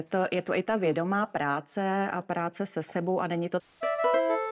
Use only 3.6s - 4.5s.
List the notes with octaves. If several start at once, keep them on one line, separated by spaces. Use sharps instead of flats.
D5 E5
E5
B4
E4 C5
A4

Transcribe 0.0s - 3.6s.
to, je to i ta vědomá práce a práce se sebou a není to